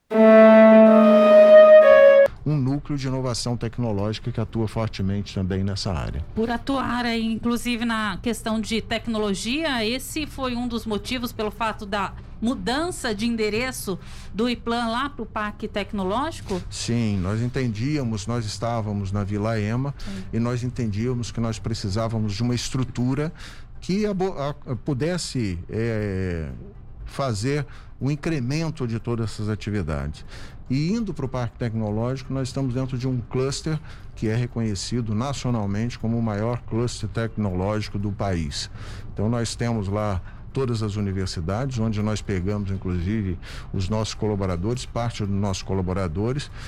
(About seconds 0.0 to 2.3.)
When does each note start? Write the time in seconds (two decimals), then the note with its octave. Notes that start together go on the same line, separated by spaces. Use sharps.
0.14 A3
0.91 D#5
1.82 C#5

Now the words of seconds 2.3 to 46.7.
um núcleo de inovação tecnológica que atua fortemente também nessa área. Por atuar, inclusive, na questão de tecnologia, esse foi um dos motivos pelo fato da mudança de endereço do IPLAN lá para o Parque Tecnológico? Sim, nós entendíamos, nós estávamos na Vila Ema Sim. e nós entendíamos que nós precisávamos de uma estrutura que a, a, pudesse é, fazer o incremento de todas essas atividades. E indo para o Parque Tecnológico, nós estamos dentro de um cluster que é reconhecido nacionalmente como o maior cluster tecnológico do país. Então nós temos lá todas as universidades, onde nós pegamos, inclusive, os nossos colaboradores, parte dos nossos colaboradores.